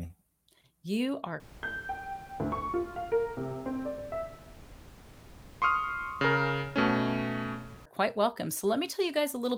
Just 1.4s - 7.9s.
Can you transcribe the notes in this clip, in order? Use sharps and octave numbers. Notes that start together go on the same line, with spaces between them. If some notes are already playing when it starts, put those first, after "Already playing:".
G6
G5
D2
C#6
F4
F5
A#4
C3
C4
D5
E5
C6 C#6 D#6 F6
C#3 A#4
B2 A3 C#4